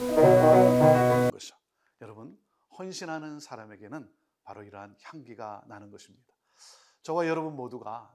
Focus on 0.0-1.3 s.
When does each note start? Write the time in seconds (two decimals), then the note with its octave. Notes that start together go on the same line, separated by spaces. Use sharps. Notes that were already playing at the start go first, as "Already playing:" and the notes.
Already playing: B3
0.09 D#4
0.16 D#3
0.22 B2 F#3
0.37 D#3 F#4
0.51 F#3 B3
0.66 D#4
0.80 B2 D#3
0.95 F#4
1.10 B3